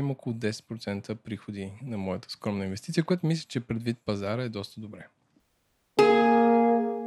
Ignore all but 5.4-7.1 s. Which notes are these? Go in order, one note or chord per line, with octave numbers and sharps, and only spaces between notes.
A#3 G#4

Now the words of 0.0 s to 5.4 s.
има около 10% приходи на моята скромна инвестиция, което мисля, че предвид пазара е доста добре.